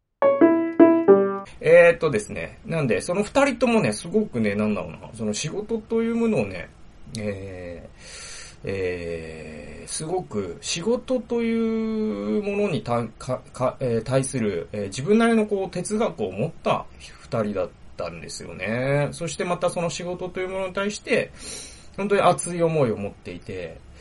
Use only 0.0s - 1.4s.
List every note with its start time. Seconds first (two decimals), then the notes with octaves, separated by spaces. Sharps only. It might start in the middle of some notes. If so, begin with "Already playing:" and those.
0.22 C#5
0.41 E4
0.80 E4
1.08 G3